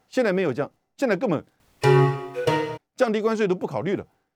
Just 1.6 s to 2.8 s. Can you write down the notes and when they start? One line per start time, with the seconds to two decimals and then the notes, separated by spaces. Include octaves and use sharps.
1.83 C#3 F#4
2.35 B4
2.47 D#3 A#4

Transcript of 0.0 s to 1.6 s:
现在没有降，现在根本